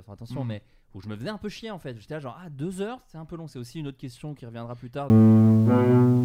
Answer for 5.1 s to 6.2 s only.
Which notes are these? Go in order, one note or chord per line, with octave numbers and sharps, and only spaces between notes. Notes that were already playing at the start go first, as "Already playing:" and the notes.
Already playing: A2
B2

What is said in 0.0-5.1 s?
enfin attention, Mm. mais où je me faisais un peu chier en fait. J'étais là, genre, ah, deux heures, c'est un peu long. C'est aussi une autre question qui reviendra plus tard.